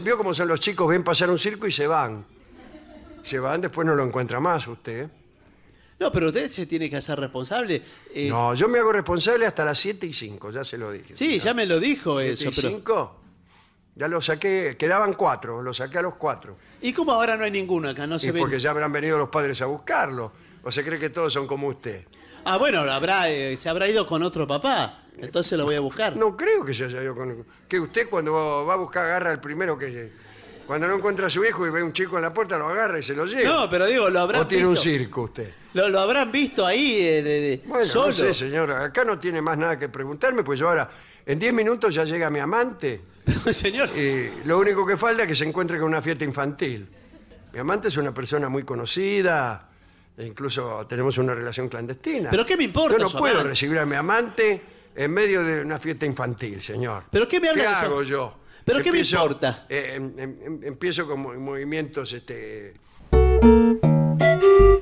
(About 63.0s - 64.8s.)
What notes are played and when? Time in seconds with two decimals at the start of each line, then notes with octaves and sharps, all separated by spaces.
63.13 C2 F#4 A4
63.42 A#3 A4
63.83 D#2 D#3
64.20 F#4 E5 F5
64.40 G4
64.59 G1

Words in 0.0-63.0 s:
Vio cómo son los chicos, ven pasar un circo y se van. Se van, después no lo encuentra más usted. No, pero usted se tiene que hacer responsable. eh, No, yo me hago responsable hasta las 7 y 5, ya se lo dije. sí, ya me lo dijo 7 eso, y pero... 5, ya lo saqué, quedaban cuatro, lo saqué a los cuatro. ¿Y cómo ahora no hay ninguno acá? No Y se ve. porque ya habrán venido los padres a buscarlo. ¿O se cree que todos son como usted? Ah, bueno, habrá, eh, se habrá ido con otro papá. Entonces lo voy a buscar. No creo que se haya ido con... Que usted cuando va a buscar agarra al primero que... Cuando no encuentra a su hijo y ve un chico en la puerta, lo agarra y se lo lleva. No, pero digo, lo habrán ¿O tiene visto. un circo usted? Lo, lo habrán visto ahí de, de- Bueno, solo. no sé, señora. Acá no tiene más nada que preguntarme, pues yo ahora, en 10 minutos ya llega mi amante. Señor. Y lo único que falta es que se encuentre con una fiesta infantil. Mi amante es una persona muy conocida, e incluso tenemos una relación clandestina. ¿Pero qué me importa Yo no su puedo amante? recibir a mi amante en medio de una fiesta infantil, señor. ¿Pero qué me habla de su- hago yo? ¿Pero qué me importa? eh, em- em- em- empiezo con mo- movimientos este,